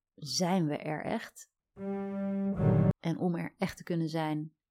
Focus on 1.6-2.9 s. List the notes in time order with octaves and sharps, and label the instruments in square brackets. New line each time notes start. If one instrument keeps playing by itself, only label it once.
[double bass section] G3
G1 A#2 D3 D#3 F#3 G3